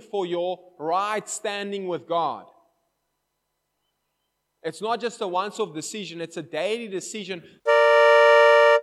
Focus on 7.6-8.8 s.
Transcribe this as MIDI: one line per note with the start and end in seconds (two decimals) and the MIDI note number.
7.67 8.75 70
7.67 8.75 74